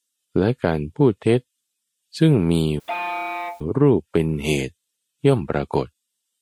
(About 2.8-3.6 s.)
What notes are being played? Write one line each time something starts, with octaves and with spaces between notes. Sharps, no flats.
F5 A5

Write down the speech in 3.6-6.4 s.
รูปเป็นเหตุย่อมปรากฏ